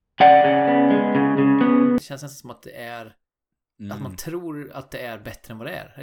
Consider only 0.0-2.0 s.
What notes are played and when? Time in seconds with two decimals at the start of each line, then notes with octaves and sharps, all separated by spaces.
0.20 C#3 D5 F#5
0.44 C#3
0.68 B3
0.90 G#3
1.15 C#3
1.38 C#3
1.61 B3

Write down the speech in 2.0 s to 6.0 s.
Det känns nästan som att det är Mm. Att man tror att det är bättre än vad det är.